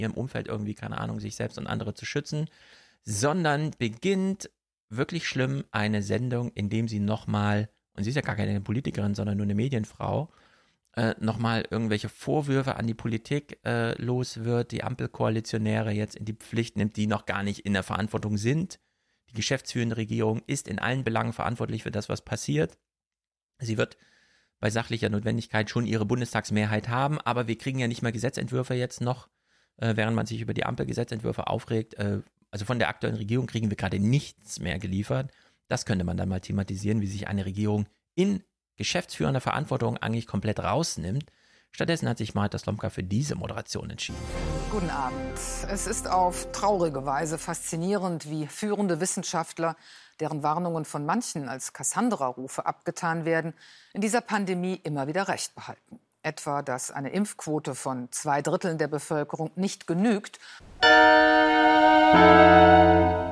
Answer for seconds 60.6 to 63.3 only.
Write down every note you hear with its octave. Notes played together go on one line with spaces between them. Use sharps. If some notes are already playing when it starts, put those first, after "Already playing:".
D#4 A#4 F#5 F#6 A6
F2 E4 A4